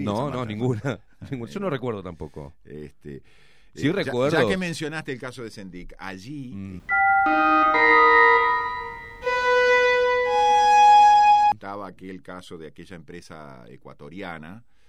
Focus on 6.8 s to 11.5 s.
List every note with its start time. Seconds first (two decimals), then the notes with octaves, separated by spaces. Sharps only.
6.89 G5 F6 B6
7.26 D#4
7.74 A#4 B5 D#6 A#6 C7
9.24 B4
10.28 G#5